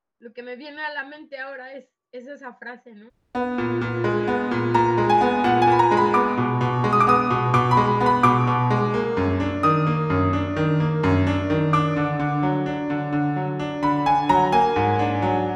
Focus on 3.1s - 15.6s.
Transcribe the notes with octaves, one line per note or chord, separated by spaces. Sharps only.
B3
A#2
A#2
G#3
B3
A#2
A#2 A#5
G#3
G#5
B3
A#2 F#5
G#5
A#2 B5
A#5
G#3
B5
B3 D6
B2
B2
G#3
D#6
D6
B3 D#6
B2
B2 D6
B5
G#3
B3
B5
B2 D6
B2
G#3
A#3
F#2
D4
D#3 D#6
A#3
F#2
D4
D#3
A#3
F#2
D4
D#3
D4 D6
D3
D3
F#3
D4
D3
D3
F#3
D4
D3 B5
D3 G#5
F#3 A#5
A#3 G#5
G#2
D4
F#3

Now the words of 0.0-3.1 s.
lo que me viene a la mente ahora es, es esa frase, ¿no?